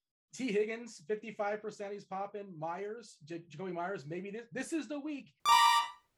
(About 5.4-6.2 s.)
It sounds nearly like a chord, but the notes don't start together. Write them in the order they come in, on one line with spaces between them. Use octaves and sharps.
D6 A#5 B5